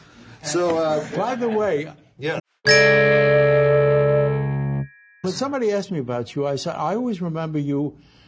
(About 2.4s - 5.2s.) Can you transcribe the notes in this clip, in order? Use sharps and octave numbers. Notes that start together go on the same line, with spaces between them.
C#2 G#3 A4 D5 G#6 A#6 D7